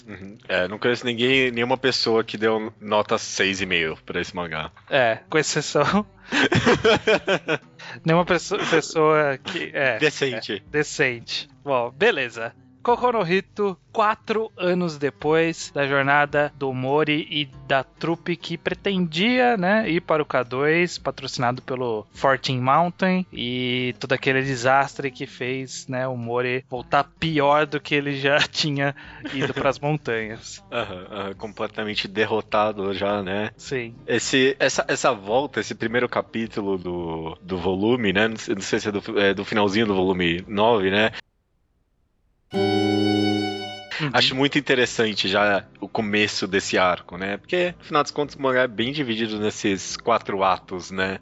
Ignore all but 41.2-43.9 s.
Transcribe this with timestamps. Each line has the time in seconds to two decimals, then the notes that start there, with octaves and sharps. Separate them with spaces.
42.54 G#2 G3 F#5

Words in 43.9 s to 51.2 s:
Uhum. Acho muito interessante já o começo desse arco, né? Porque, afinal dos contos, o mangá é bem dividido nesses quatro atos, né?